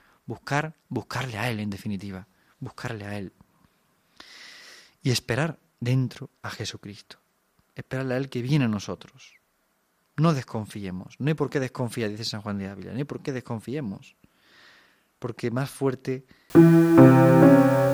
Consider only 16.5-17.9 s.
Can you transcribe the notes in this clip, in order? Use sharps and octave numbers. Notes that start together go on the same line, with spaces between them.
E3
C3
C#4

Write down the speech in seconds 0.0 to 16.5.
buscar, buscarle a Él en definitiva, buscarle a Él. Y esperar dentro a Jesucristo, esperarle a Él que viene a nosotros. No desconfiemos, no hay por qué desconfiar, dice San Juan de Ávila, no hay por qué desconfiemos, porque más fuerte